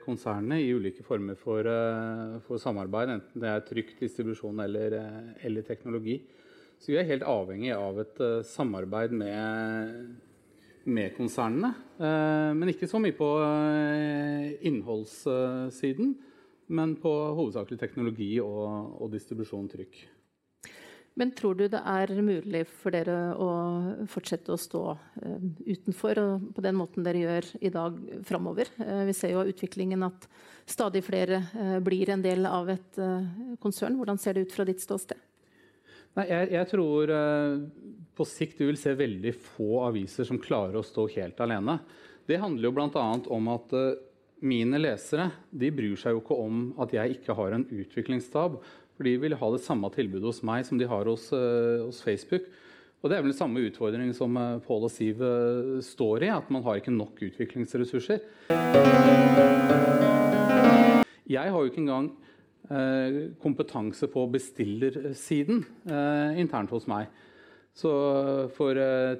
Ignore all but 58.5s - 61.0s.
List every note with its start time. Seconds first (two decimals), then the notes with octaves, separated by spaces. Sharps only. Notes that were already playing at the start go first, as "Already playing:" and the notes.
Already playing: E3 B3
58.74 C#3 B3
58.85 C4
58.94 B3
59.06 C#3
59.37 C#3
59.69 D3
60.01 G#3
60.32 G#3
60.49 C4
60.57 B3
60.64 D3 A#3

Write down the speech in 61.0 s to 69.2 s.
Jeg har jo ikke engang kompetanse på bestillersiden internt hos meg. Så For uh,